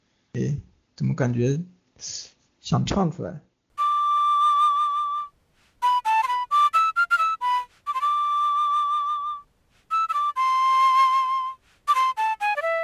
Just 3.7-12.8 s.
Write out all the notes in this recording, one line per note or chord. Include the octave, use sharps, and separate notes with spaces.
D6
B5
A5
C6
B5
D6
E6
F6
F6
E6
B5
D6
C6
D6
E6
E6
D6
C6
D6
C6
A5
G#5
D5
E5